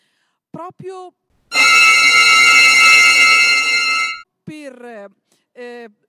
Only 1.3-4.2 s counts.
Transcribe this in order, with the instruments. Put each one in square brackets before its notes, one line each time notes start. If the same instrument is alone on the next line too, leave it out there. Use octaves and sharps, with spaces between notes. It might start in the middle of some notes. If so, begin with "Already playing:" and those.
[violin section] E6 F6 C7 C#7